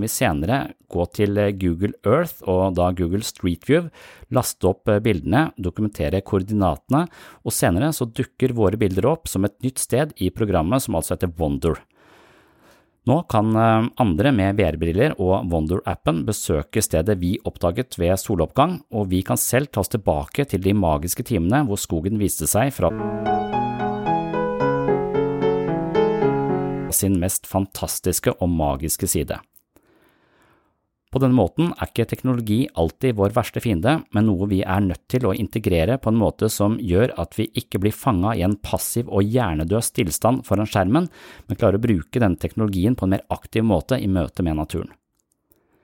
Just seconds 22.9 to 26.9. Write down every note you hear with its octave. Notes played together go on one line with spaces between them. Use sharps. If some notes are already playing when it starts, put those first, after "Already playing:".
Already playing: A2
G#3
G#3 F#5
B2 G#5
G#3 F#5
E3 G#5
G#3 B4
C#3 B4
F#3 G#4
C#3 A4
F#3 A4
E3
G#3 A4
C#3 G#4
F#3